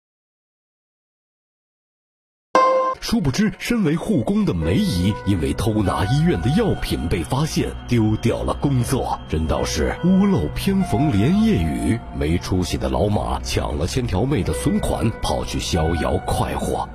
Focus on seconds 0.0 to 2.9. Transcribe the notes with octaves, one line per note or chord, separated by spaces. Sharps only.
C5